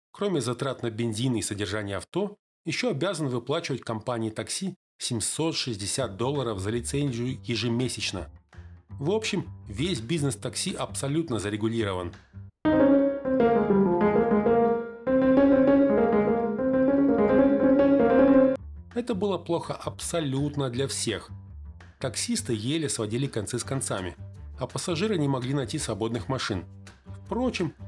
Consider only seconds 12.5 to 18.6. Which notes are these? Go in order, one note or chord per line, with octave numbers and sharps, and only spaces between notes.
D#4
C4
C#4
C4
A#3
G#3
G3
F3
G#3
A#3
G#3
A#3
C4
C4
C#4
C4
C#4
G#3
A#3
G#3
A#3
C4
C4
C#4
C#4
A#3
G#3
C4
C#4
C4
C#4
C#4
A#3
C4
C#4
C4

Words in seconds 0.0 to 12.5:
кроме затрат на бензин и содержание авто, еще обязан выплачивать компании такси 760 долларов за лицензию ежемесячно. В общем, весь бизнес такси абсолютно зарегулирован–